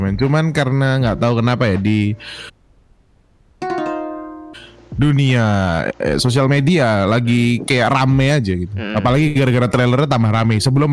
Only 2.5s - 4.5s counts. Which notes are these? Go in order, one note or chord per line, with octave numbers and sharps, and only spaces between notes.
F#4
F4
D#4
C5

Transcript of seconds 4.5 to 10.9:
dunia eh, sosial media lagi kayak rame aja gitu. Hmm. Apalagi gara-gara trailernya tambah rame. Sebelum